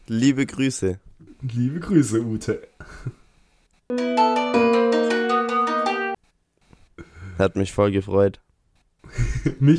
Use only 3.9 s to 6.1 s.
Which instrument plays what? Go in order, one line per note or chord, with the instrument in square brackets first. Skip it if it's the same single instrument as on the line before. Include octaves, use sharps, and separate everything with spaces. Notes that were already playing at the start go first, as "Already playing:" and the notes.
Already playing: [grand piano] B3
[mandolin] E4
A4
D5
[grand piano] A#3 [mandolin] B4
[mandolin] C4
D#4
F#4
B3
B3
D#4
G4